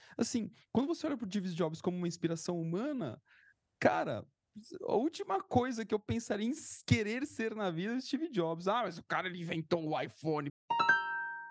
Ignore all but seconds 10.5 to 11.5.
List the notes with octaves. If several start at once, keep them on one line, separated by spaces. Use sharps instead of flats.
A#5
E6
G6